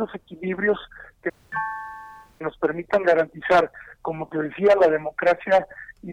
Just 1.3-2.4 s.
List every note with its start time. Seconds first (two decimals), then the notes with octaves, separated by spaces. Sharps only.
1.52 A5 C#6 G6 A6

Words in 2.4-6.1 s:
nos permitan garantizar, como te decía, la democracia y